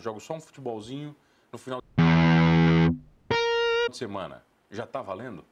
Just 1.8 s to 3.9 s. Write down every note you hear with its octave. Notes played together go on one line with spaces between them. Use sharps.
E2
A#4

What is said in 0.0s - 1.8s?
jogo só um futebolzinho no final